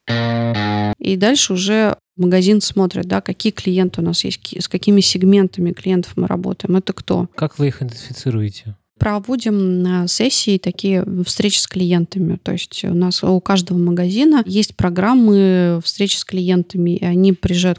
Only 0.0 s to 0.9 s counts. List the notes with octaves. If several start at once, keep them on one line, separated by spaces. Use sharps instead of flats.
A#2
G#2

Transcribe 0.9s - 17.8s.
И дальше уже магазин смотрит, да, какие клиенты у нас есть, с какими сегментами клиентов мы работаем. Это кто? Как вы их идентифицируете? Проводим сессии, такие встречи с клиентами. То есть у нас у каждого магазина есть программы встречи с клиентами, и они приезжают